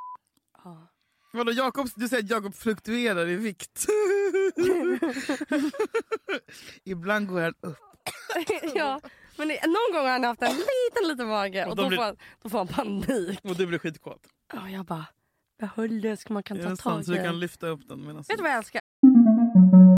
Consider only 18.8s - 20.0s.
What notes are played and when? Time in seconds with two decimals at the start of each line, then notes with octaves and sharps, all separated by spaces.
19.03 C4
19.15 A#3
19.26 A3
19.37 A#3
19.55 F#3
19.73 F#3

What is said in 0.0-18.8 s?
Ja. Vadå, Jakob, du säger att Jakob fluktuerar i vikt. Ibland går han upp. ja, men det, någon gång har han haft en liten liten mage och, Och då blir- får han, då får han panik. Och du blir skitkåt. Och jag bara, behåll det så man kan ta tag i Så du kan lyfta upp den medan... Vet du vad jag älskar?